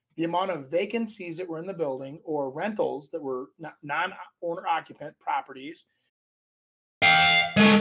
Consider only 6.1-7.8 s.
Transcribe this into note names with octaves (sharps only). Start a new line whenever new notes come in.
F5 G5
G#3 A3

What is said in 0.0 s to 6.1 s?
the amount of vacancies that were in the building or rentals that were non owner occupant properties,